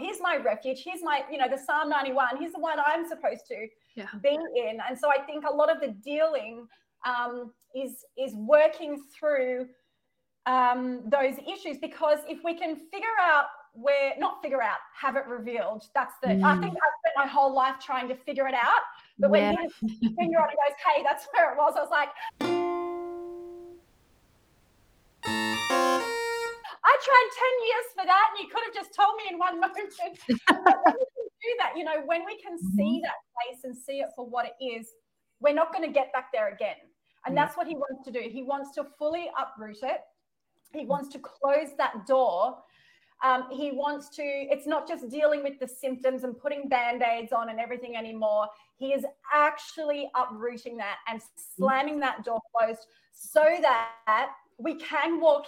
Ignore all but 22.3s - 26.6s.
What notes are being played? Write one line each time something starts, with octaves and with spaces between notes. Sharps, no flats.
D4 F4
A2 A4 A#5
A#5 D6
C4 F4 C#5
A#4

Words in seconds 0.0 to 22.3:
He's my refuge. He's my, you know, the Psalm 91. He's the one I'm supposed to yeah. be in. And so I think a lot of the dealing um, is is working through um, those issues because if we can figure out where not figure out have it revealed that's the mm. i think i spent my whole life trying to figure it out but when yeah. he finger on it goes hey that's where it was. I was like